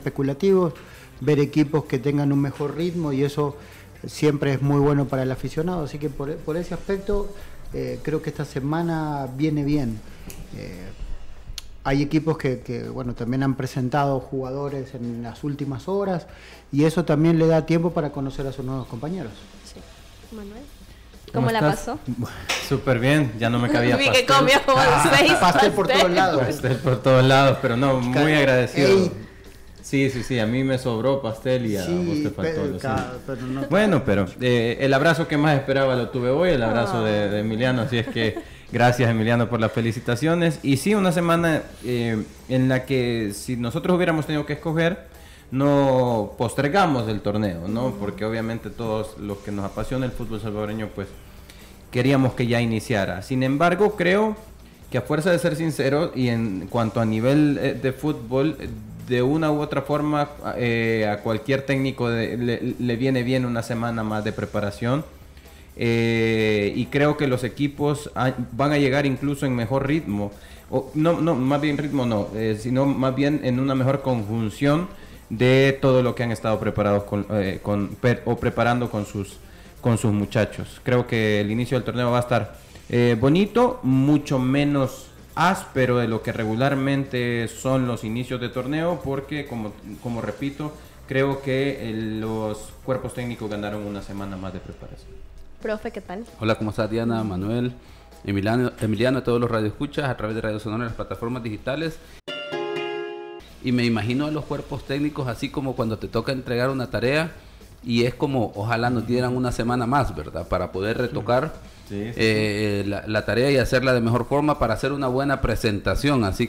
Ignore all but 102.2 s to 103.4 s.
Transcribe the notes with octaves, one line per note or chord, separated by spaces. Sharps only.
D5 F5
F4 G#4
F4 G#4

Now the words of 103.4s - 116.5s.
Y me imagino a los cuerpos técnicos así como cuando te toca entregar una tarea y es como ojalá nos dieran una semana más, ¿verdad? Para poder retocar eh, la, tarea y hacerla de mejor forma para hacer una buena presentación. Así